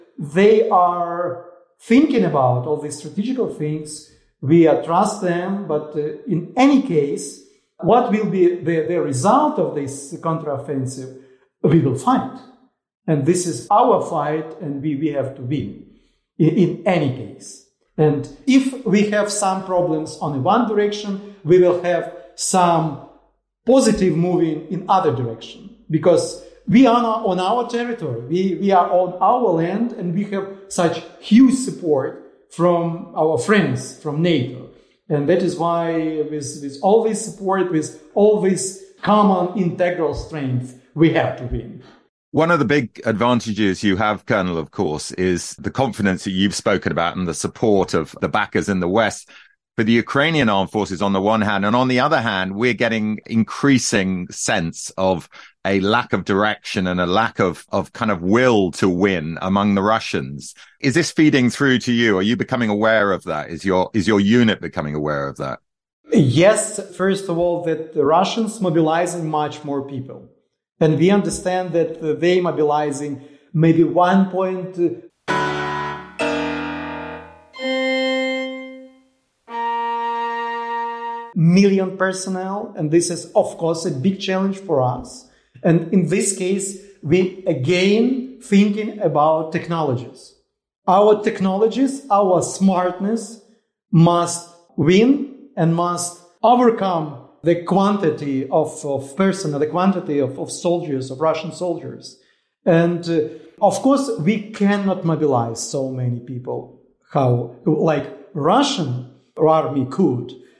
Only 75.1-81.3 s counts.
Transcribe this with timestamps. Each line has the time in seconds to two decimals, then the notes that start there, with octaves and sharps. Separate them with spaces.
75.28 D2 D3 F#3 D#4 B5 F#6
76.19 E2 D4 A#4 D#5 E5 E7
77.56 C4 C6
79.49 A#3 A#5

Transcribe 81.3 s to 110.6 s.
million personnel. And this is, of course, a big challenge for us. And in this case, we again thinking about technologies. Our technologies, our smartness must win and must overcome the quantity of, of personnel, the quantity of, of soldiers, of Russian soldiers. And uh, of course, we cannot mobilize so many people how like Russian army could.